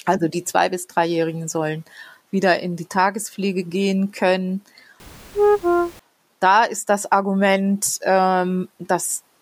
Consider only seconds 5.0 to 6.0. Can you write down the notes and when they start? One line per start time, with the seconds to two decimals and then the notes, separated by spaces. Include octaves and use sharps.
5.36 G#4
5.63 F4